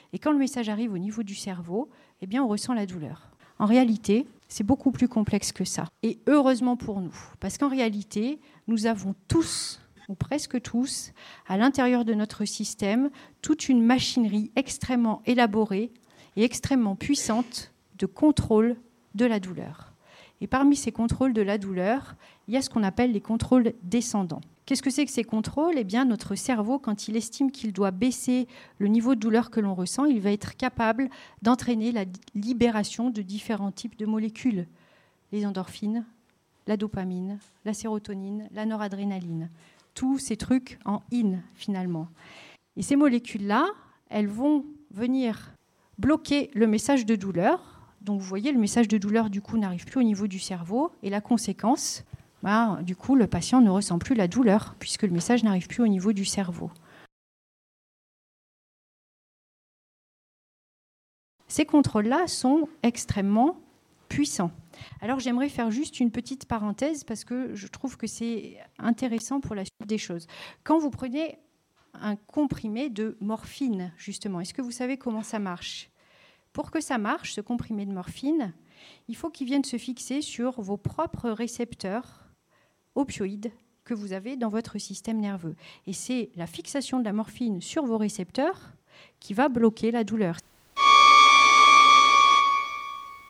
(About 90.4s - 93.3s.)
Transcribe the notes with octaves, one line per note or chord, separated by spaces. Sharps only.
C#6 D6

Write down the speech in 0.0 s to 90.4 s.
Et quand le message arrive au niveau du cerveau, eh bien, on ressent la douleur. En réalité, c'est beaucoup plus complexe que ça. Et heureusement pour nous, parce qu'en réalité, nous avons tous ou presque tous, à l'intérieur de notre système, toute une machinerie extrêmement élaborée et extrêmement puissante de contrôle de la douleur. Et parmi ces contrôles de la douleur, il y a ce qu'on appelle les contrôles descendants. Qu'est-ce que c'est que ces contrôles? Eh bien, notre cerveau, quand il estime qu'il doit baisser le niveau de douleur que l'on ressent, il va être capable d'entraîner la libération de différents types de molécules. Les endorphines, la dopamine, la sérotonine, la noradrénaline. Tous ces trucs en in, finalement. Et ces molécules-là, elles vont venir bloquer le message de douleur donc vous voyez, le message de douleur du coup n'arrive plus au niveau du cerveau et la conséquence, bah, du coup le patient ne ressent plus la douleur puisque le message n'arrive plus au niveau du cerveau. Ces contrôles-là sont extrêmement puissants. Alors j'aimerais faire juste une petite parenthèse parce que je trouve que c'est intéressant pour la suite des choses. Quand vous prenez un comprimé de morphine, justement, est-ce que vous savez comment ça marche? Pour que ça marche, ce comprimé de morphine, il faut qu'il vienne se fixer sur vos propres récepteurs opioïdes que vous avez dans votre système nerveux. Et c'est la fixation de la morphine sur vos récepteurs qui va bloquer la douleur.